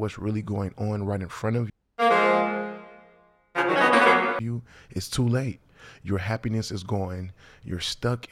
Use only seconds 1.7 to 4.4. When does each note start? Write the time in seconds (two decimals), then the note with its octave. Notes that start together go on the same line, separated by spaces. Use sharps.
1.99 A#3
2.10 F3 G#3
3.56 C#3 F3
3.68 D#3 F#3
3.76 C#4
3.80 B3 D#4
3.92 A#3 C#4
4.00 B3
4.05 F#3 A#3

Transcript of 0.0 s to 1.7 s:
what's really going on right in front of